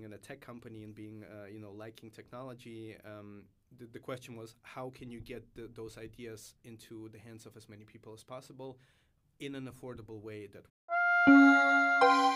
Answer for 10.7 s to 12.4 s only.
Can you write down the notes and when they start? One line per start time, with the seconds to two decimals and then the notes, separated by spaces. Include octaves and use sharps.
10.91 F5
11.27 C#4
12.01 B4 G5 C6